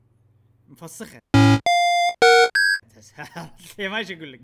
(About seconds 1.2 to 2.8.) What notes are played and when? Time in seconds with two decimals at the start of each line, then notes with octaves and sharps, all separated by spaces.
1.34 A2 C#4
1.66 F5
2.22 A#4 F#5 F#6
2.55 G6 G#6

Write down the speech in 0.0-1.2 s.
مفسخة.